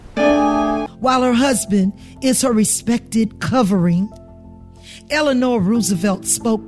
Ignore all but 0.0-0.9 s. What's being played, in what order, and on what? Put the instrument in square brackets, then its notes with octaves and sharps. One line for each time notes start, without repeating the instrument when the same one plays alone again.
[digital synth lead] A3 [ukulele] D4 D5 [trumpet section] G4 G#4 [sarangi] G#5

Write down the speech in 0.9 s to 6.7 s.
while her husband is her respected covering. Eleanor Roosevelt spoke